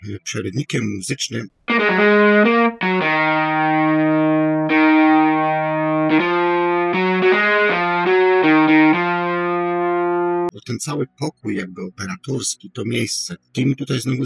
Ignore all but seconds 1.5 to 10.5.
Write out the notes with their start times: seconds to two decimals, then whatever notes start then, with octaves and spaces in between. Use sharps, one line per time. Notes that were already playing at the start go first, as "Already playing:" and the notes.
1.70 A#3
1.79 G#3
1.88 F#3
1.98 G#3
2.45 A#3
2.83 F#3
3.01 D#3
4.70 D#3
6.10 D#3
6.20 F3
6.94 F#3
7.22 F#3
7.32 G#3
7.69 F3
8.07 F#3
8.44 D#3
8.69 D#3
8.94 F3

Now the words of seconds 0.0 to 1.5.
przerywnikiem muzycznym